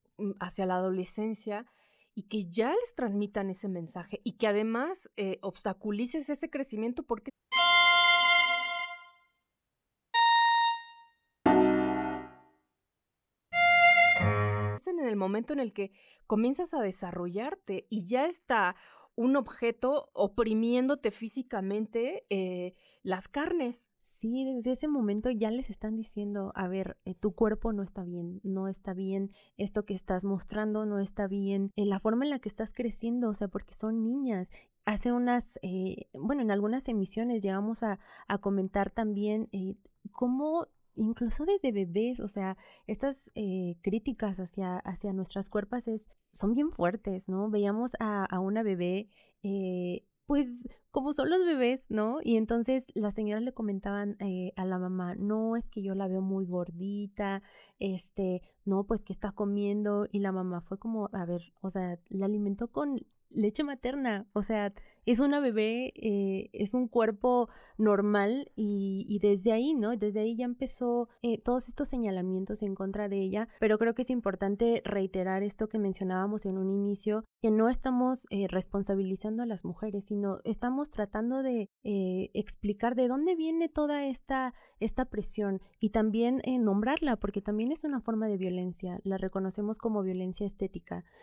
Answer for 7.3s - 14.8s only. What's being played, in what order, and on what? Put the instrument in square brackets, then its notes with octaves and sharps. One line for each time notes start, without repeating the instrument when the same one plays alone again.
[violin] F5 C6
[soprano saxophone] A#5
[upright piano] C2 D#4 F#4 A5
[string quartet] F5
G#2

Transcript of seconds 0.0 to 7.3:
mm, hacia la adolescencia, y que ya les transmitan ese mensaje y que además eh, obstaculices ese crecimiento porque